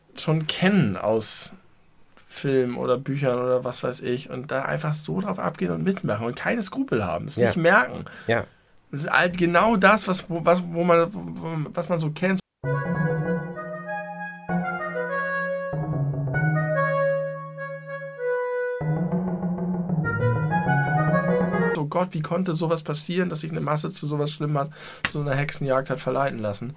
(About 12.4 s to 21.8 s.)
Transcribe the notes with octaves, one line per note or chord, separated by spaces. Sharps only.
C#3 B4
C#5
F3 B4
D#3 C#5
B4
D#3
F3 B4
D#5
D#5
G#5
G#5
F3 F#5
F5
D#5
B4
C#5
D#3
D#3
C#3
C#3
C#3
D#3 F#5
D#5
C#5
C#5
C#5
B4
D#3
F3
F#3
F3
F3
F#3
F3
D#3
G#2 A#4
A#2 B4
D#3
F3 G#5
C#3 F#5
F#5
D#3
D#3 D#5
F3
C#5
F#3 B4
F3
F#3 G#4
A#4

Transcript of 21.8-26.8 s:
So oh Gott, wie konnte sowas passieren, dass sich eine Masse zu sowas schlimm hat, zu einer Hexenjagd hat verleiten lassen.